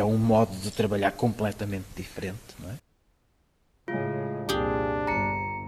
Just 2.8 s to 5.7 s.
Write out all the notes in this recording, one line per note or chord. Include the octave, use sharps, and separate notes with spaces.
A2 C#3 G#3 F4
C2 F2 A#2 D4 G4 G#4
G1 A#5 C#7